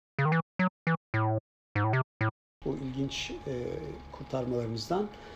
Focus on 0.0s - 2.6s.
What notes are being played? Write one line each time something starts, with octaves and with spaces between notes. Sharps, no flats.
C#3
D#3
E3
F#3
E3
A2
G#2
A2
C3
A2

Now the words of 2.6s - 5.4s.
Bu ilginç e, kurtarmalarımızdan